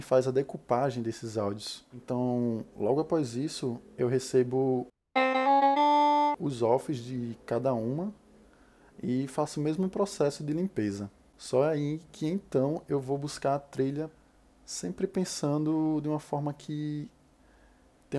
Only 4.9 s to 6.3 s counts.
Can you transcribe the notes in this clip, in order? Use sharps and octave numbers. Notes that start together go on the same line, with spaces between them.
C4
C4
C#4
C#4
D4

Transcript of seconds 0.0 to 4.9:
faz a decupagem desses áudios. Então, logo após isso, eu recebo